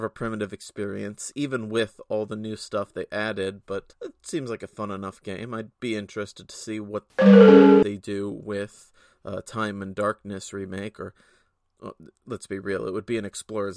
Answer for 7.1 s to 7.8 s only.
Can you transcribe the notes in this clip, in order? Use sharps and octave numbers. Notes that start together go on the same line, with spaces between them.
C5
G3 B4
A#4
A4
C#4 G#4